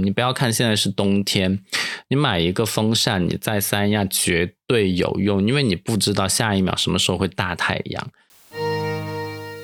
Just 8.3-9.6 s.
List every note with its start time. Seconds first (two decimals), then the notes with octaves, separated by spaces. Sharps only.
8.53 G#2 D#3 A#4
9.05 A#4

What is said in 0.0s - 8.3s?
你不要看现在是冬天，你买一个风扇，你在三亚绝对有用，因为你不知道下一秒什么时候会大太阳。